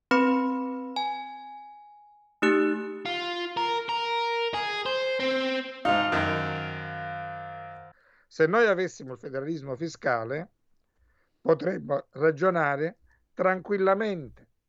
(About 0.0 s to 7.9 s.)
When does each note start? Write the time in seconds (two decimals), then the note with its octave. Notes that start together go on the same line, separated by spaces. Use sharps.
0.11 C4 B4 B5 C6
0.96 G#5
2.42 A3 D#4 G4 F#6
3.06 F4
3.57 A#4
3.89 A#4
4.54 G#4
4.86 C5
5.20 C4
5.85 G#2 D#4 C5 F5
6.12 F#2 D#3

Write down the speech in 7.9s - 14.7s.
Se noi avessimo il federalismo fiscale, potremmo ragionare tranquillamente